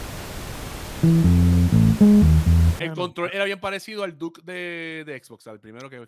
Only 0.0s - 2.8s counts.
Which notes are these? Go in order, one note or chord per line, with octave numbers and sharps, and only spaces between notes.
E3
F2
A1
G#3
D#2
E2